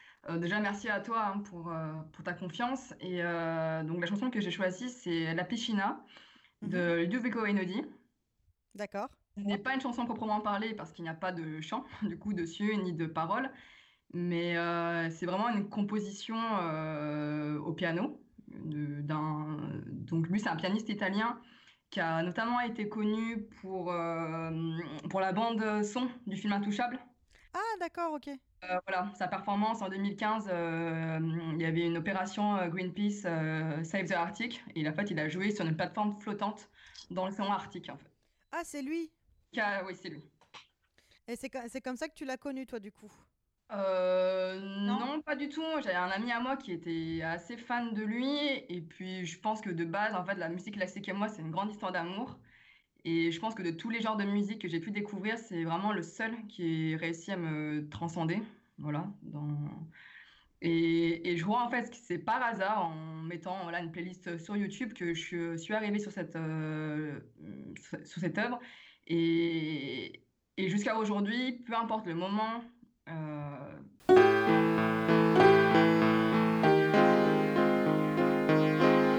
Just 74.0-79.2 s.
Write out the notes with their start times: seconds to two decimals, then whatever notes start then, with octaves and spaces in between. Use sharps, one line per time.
74.09 F#4
74.16 A2 G4
74.47 E3 A3
74.78 A2
75.08 E3 A3
75.36 F#4
75.40 A2 G4
75.71 E3 A3
76.02 A2
76.32 E3 A3
76.63 D#3 G4
76.94 G#3 C4 F4
77.26 D#3
77.56 G#3 C4 F4
77.86 D#3
78.17 G#3 C4 F4
78.49 D#3
78.80 G#3 C4 F4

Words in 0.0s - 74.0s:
Euh, déjà, merci à toi hein, pour, euh, pour ta confiance. Et euh, donc, la chanson que j'ai choisie, c'est La Piscina de mhm. Ludovico Einaudi. D'accord. Ce n'est pas une chanson proprement parlée parce qu'il n'y a pas de chant, du coup, dessus, ni de paroles. Mais c'est vraiment une composition au piano. donc, lui, c'est un pianiste italien qui a notamment été connu pour, pour la bande son du film Intouchable. Ah, d'accord, ok. Euh, voilà, sa performance en 2015, euh, il y avait une opération euh, Greenpeace Save the Arctic et en fait, il a joué sur une plateforme flottante dans l'océan Arctique. En fait. Ah, c'est lui? Oui, c'est lui. Et c'est comme ça que tu l'as connu, toi, du coup? Non, pas du tout. J'avais un ami à moi qui était assez fan de lui. Et puis, je pense que de base, en fait, la musique classique et moi, c'est une grande histoire d'amour. Et je pense que de tous les genres de musique que j'ai pu découvrir, c'est vraiment le seul qui ait réussi à me transcender. Voilà. Et, je vois en fait que c'est par hasard en mettant voilà, une playlist sur YouTube que je suis arrivée sur cette, euh, sur cette œuvre. Et, jusqu'à aujourd'hui, peu importe le moment euh,